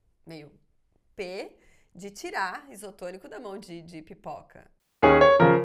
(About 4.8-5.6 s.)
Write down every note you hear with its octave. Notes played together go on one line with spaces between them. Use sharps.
D#2 D#3 C#4 G#4
C#5
C#3 F3 A#4